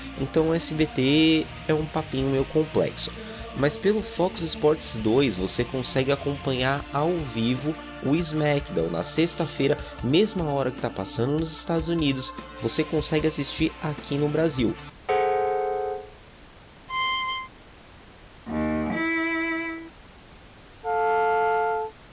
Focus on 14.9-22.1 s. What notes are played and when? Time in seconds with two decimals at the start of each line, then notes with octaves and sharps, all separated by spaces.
15.09 G#4 A4 C5 F#5
16.92 C6
18.48 D#2
18.93 E4
20.84 A4 F5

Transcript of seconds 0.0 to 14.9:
Então o SBT é um papinho meio complexo. Mas pelo Fox Sports 2 você consegue acompanhar ao vivo o SmackDown na sexta-feira, mesma hora que está passando nos Estados Unidos, você consegue assistir aqui no Brasil.